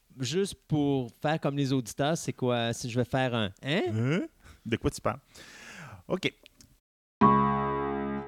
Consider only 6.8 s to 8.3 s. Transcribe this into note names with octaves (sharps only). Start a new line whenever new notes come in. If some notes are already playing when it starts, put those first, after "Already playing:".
C#2 B5 C#6